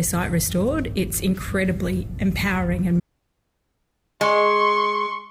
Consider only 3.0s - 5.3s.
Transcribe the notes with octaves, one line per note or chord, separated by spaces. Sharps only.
G#3 C6 C#6